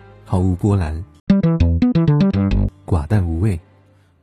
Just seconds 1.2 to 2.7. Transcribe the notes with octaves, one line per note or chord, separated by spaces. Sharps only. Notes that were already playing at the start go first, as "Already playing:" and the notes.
G3
E3
E2
B3
E3
D3
G3
G2
G1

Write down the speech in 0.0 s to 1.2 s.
毫无波澜，